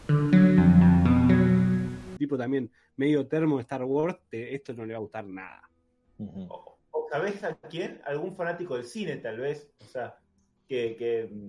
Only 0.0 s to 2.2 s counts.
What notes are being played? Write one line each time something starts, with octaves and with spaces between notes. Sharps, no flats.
D3
F#3
F2
F2
B2
F#3